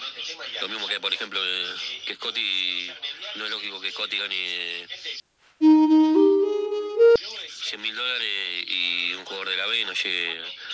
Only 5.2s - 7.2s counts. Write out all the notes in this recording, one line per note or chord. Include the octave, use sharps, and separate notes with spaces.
D#4
D#4
G4
G#4
G#4
A#4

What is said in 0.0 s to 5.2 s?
Lo mismo que, por ejemplo, eh, que Scotty, no es lógico que Scotty gane